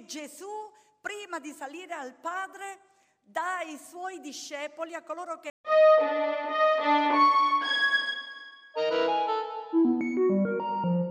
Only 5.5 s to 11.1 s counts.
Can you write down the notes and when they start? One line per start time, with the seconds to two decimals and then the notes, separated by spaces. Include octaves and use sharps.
5.68 D#5
6.03 D4
6.50 D#5
6.82 D4
7.15 C#6
7.65 G#6
8.77 A#4 D#5 A#5
8.91 E4 A#4 B4
9.08 G#5
9.28 A4
9.73 E4
9.85 B3
10.01 C#7
10.17 F#4
10.29 G3
10.45 A#4
10.60 A#5
10.84 F3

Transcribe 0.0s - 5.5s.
Gesù, prima di salire al Padre, dà ai suoi discepoli, a coloro che